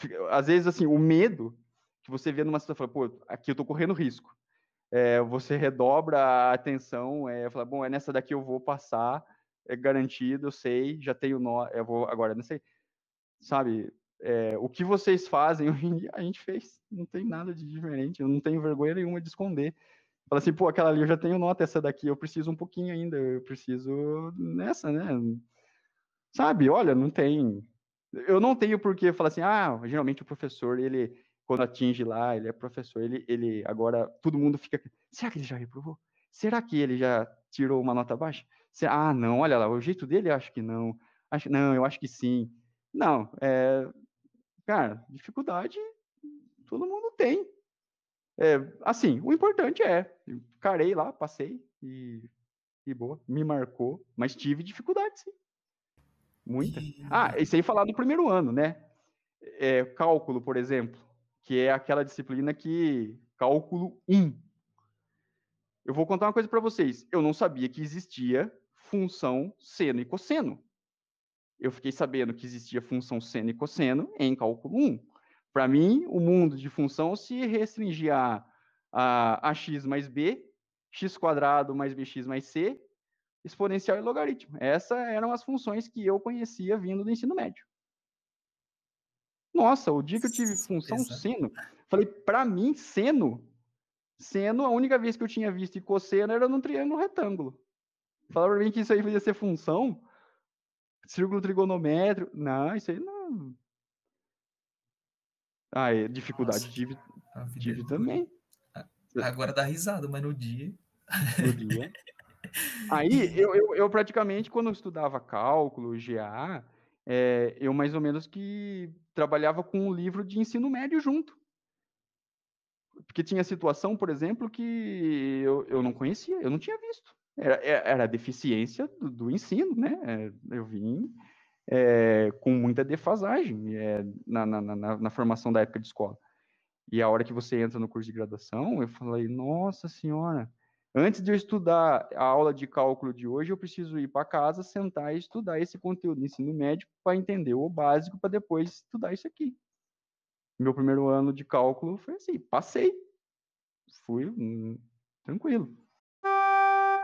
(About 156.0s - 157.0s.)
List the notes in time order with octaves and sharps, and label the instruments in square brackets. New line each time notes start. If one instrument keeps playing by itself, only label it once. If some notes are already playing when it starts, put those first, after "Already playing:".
[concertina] G4